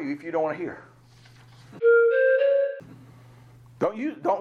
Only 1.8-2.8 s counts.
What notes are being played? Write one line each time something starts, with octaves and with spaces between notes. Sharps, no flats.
A#4
C5
C#5